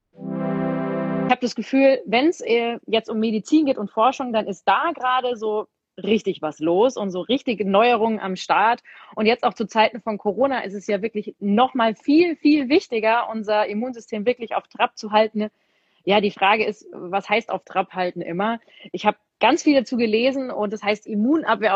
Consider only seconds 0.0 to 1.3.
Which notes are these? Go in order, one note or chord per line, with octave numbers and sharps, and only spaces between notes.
E3 G3 C4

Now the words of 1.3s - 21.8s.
habe das Gefühl, wenn es äh, jetzt um Medizin geht und Forschung, dann ist da gerade so richtig was los und so richtige Neuerungen am Start. Und jetzt auch zu Zeiten von Corona ist es ja wirklich nochmal viel, viel wichtiger, unser Immunsystem wirklich auf Trab zu halten. Ja, die Frage ist, was heißt auf Trab halten immer? Ich habe ganz viel dazu gelesen und das heißt Immunabwehr